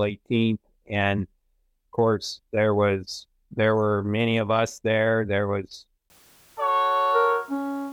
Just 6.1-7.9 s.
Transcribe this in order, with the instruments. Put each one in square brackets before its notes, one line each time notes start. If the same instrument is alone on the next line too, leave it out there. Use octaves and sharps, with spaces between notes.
[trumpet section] F#4 A4 C#5
[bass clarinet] A#4
C#4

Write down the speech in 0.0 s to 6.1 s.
18th. And of course, there was there were many of us there. There was